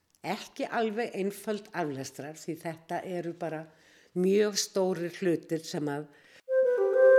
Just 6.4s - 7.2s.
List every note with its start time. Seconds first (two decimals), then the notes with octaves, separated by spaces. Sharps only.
6.49 C5
6.64 B4
6.78 G4
6.94 C5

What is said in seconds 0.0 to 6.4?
ekki alveg einföld aflestrar því þetta eru bara mjög stóri hlutir sem að